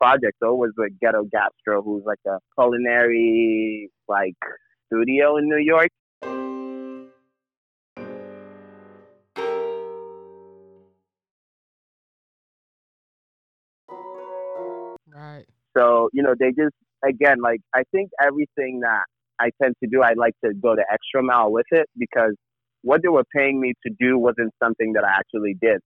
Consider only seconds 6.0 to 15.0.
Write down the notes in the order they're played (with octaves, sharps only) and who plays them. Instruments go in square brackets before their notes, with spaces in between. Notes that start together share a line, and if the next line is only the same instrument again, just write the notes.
[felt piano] C4 G4 C5 D5
[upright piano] G2 B2 D4 G#4 C5 D7
[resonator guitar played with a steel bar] F#2 G4 A#4
[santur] F#3 B3 B5
B4 C#5
F3 A#4 E5 F5